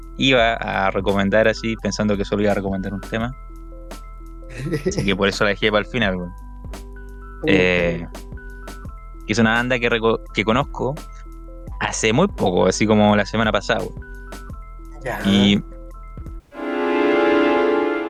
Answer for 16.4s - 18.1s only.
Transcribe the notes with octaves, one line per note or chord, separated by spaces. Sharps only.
C4 D4 E4 F4 G#4 A4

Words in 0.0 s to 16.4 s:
iba a recomendar así, pensando que solo iba a recomendar un tema. Así que por eso la dejé para el final, weón. Eh, que es una banda que, que conozco hace muy poco, así como la semana pasada. Ya. Y